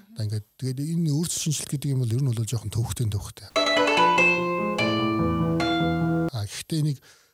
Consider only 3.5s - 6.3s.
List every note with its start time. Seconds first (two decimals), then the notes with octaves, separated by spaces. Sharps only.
3.56 D4 E5
3.66 E5
3.76 D4 B4
3.87 A4
3.97 F3 B4
4.17 F3 C5
4.38 F3
4.58 G#3
4.78 A2 D5
4.99 A2
5.19 E2
5.40 E3
5.60 E3 F5
5.80 E2
6.01 E3